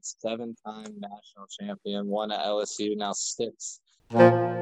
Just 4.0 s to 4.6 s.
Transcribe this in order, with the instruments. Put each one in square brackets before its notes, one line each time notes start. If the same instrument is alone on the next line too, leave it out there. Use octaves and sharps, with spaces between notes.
[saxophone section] A#2 F3